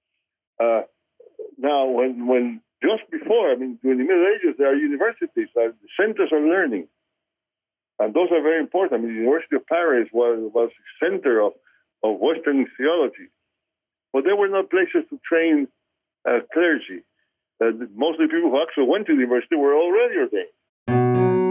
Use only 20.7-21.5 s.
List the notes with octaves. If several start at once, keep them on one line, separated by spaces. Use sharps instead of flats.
B2
F#3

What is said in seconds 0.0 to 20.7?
Uh, now, when, when just before, I mean, during the Middle Ages, there are universities, there are centers of learning. And those are very important. I mean, the University of Paris was, was the center of of Western theology. But there were not places to train uh, clergy. Uh, most of the people who actually went to the university were already ordained.